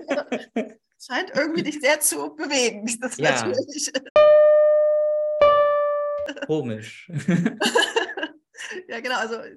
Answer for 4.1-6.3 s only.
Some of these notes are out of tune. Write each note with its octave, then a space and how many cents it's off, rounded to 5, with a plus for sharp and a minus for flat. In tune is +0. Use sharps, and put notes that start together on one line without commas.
D5 +45
D5 -10